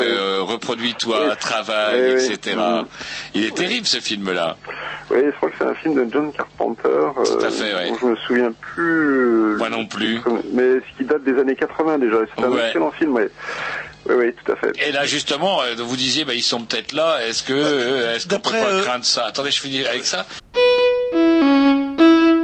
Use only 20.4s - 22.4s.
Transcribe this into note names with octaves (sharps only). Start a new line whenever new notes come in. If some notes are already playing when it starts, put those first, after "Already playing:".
B4
E4
C#4
E4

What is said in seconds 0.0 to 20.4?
euh, reproduis-toi, Oui. travail, etc. Mhm. Il est terrible ce film-là. Oui, je crois que c'est un film de John Carpenter. Tout à euh, fait, ouais. dont je me souviens plus. Moi non plus. Mais ce qui date des années 80 déjà. C'est un Ouais. excellent film, oui. Oui, oui, tout à fait. Et là justement, euh, vous disiez, bah, ils sont peut-être là. Est-ce que, euh, est-ce qu'on peut pas euh, craindre ça? Attendez, je finis avec ça.